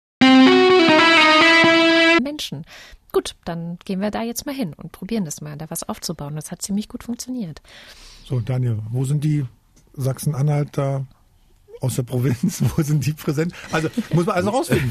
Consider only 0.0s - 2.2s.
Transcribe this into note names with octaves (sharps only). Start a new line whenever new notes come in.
C4
F#4
F#4
E4
D#4
E4
D#4
E4
E4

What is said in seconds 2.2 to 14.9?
Menschen. Gut, dann gehen wir da jetzt mal hin und probieren das mal, da was aufzubauen. Das hat ziemlich gut funktioniert. So, Daniel, wo sind die Sachsen-Anhalter aus der Provinz, wo sind die präsent? Also muss man also rausfinden.